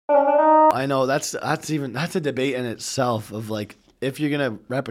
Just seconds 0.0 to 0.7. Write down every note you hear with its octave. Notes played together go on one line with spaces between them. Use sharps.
D4
C#4
D4
D#4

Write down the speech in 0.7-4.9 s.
I know. That's that's even that's a debate in itself of like if you're gonna rep a